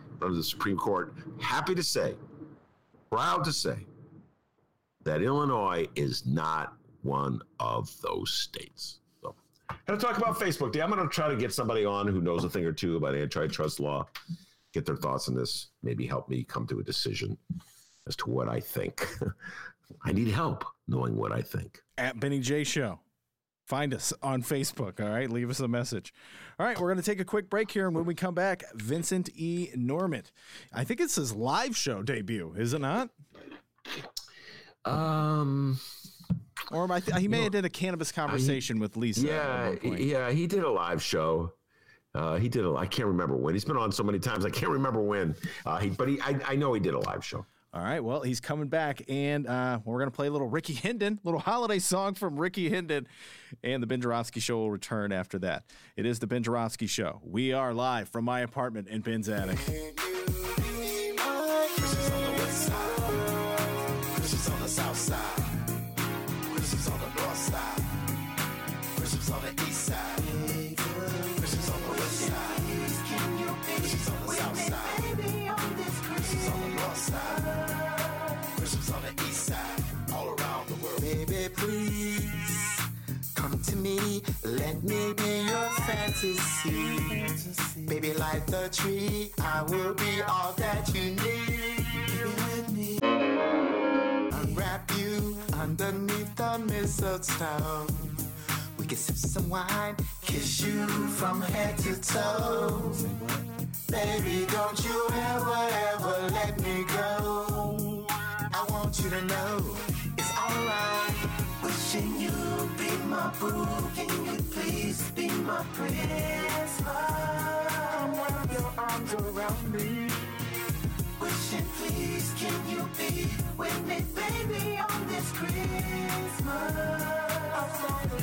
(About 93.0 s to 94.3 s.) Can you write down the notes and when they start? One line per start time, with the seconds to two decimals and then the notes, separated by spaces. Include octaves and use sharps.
93.02 A#2 C#4
93.20 G#2 C#4
93.37 F#2 D#4
93.49 F#2
93.54 C#4
93.59 F2
93.71 G#2 D#4
93.82 C#4
93.94 C#4
94.05 C#4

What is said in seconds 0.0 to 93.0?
from the Supreme Court. Happy to say, proud to say, that Illinois is not one of those states. So, going to talk about Facebook Day. I'm going to try to get somebody on who knows a thing or two about antitrust law get their thoughts on this, maybe help me come to a decision as to what I think. I need help knowing what I think. At Benny J Show. Find us on Facebook. All right. Leave us a message. All right. We're going to take a quick break here. And when we come back, Vincent E. Normant. I think it's his live show debut, is it not? Um, or I th- he may have did a cannabis conversation with Lisa. Yeah. Yeah. He did a live show. Uh, he did a. I can't remember when. He's been on so many times. I can't remember when. Uh, he, but he, I, I know he did a live show. All right. Well, he's coming back, and uh, we're going to play a little Rickey Hendon, little holiday song from Rickey Hendon, and the Ben Joravsky Show will return after that. It is the Ben Joravsky Show. We are live from my apartment in Ben's attic. Let me be your fantasy. Baby, like the tree. I will be all that you need.